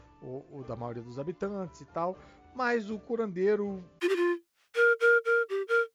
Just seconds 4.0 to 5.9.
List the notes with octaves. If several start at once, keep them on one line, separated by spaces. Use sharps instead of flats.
F4
G4
F4
A#4
A#4
A#4
G4
A#4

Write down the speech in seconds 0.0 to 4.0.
o, o da maioria dos habitantes e tal. Mas o curandeiro